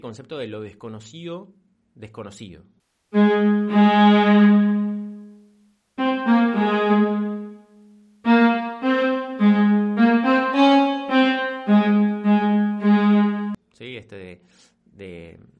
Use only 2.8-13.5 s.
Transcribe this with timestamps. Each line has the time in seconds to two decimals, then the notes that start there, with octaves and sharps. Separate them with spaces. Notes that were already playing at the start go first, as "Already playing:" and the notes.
3.14 G#3
3.71 G#3
5.98 C4
6.27 A#3
6.56 G#3
8.26 A#3
8.84 C4
9.40 G#3
9.98 A#3
10.25 C4
10.54 C#4
11.11 C4
11.68 G#3
12.25 G#3
12.81 G#3